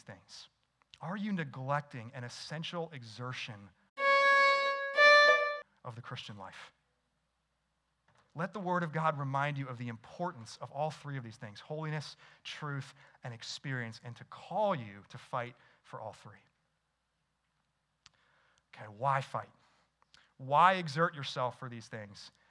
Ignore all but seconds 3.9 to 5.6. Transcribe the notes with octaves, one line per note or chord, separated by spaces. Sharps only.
C#5
D5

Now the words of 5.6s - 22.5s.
of the Christian life? Let the Word of God remind you of the importance of all three of these things holiness, truth, and experience, and to call you to fight for all three. Okay, why fight? Why exert yourself for these things?